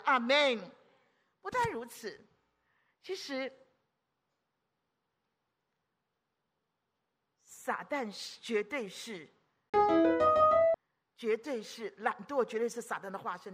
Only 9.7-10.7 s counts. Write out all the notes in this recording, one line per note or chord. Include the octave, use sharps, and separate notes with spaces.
G#4
E4
B4
D#5
D#5
E5